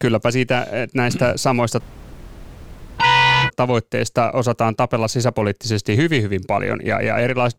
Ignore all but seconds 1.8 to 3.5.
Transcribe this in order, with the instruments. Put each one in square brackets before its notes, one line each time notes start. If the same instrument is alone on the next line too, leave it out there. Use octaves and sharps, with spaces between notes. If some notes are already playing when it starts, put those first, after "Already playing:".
[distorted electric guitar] C2 A#5 [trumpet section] B4